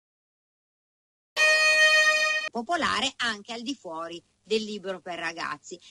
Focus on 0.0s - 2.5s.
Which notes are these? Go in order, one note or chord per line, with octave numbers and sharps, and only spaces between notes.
D#5 D#6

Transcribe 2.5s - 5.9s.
popolare anche al di fuori del libro per ragazzi.